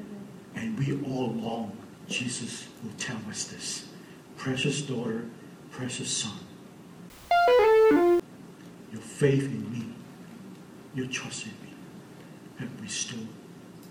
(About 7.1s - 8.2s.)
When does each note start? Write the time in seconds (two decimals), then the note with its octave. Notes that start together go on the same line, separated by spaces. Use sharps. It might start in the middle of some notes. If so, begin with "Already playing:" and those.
7.31 F5
7.48 B4
7.59 G#4
7.64 A4
7.91 D4
7.96 F4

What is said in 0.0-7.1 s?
And we all long, Jesus will tell us this. Precious daughter, precious son,